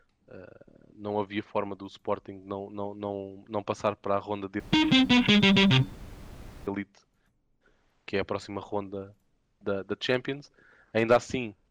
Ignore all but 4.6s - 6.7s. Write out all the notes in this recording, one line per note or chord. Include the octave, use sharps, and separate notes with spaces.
D#4
C4
B3
G#3
G3
G3
C3